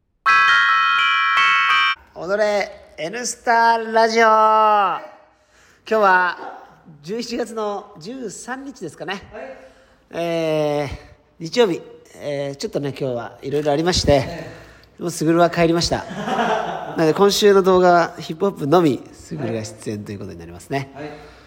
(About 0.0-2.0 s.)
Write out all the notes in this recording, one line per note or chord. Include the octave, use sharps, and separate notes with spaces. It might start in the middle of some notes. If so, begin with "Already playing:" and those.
C#6 E6 G6 G#6 B6 D#7
F6 A#6 G7
E6
F6 D7 F#7 G7
C#6 B6 C#7 E7 G7
C#6 D#6 G6 D7 F#7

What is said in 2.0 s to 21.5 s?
踊れ N スターラジオ今 日は 11月の13日ですかね。えー、日曜日、えー、ちょっとね、今日はいろいろありまして、もうすぐるは帰りました。なので今週の動画はヒップホップのみ、すぐるが出演ということになりますね。